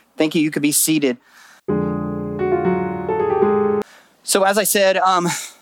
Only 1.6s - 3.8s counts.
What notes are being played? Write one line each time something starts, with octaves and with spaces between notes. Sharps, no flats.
F2 D3 F3 G#3 G#4
F#4
F4
F#3 F#4
A4
G#4
G4
G#3 G#4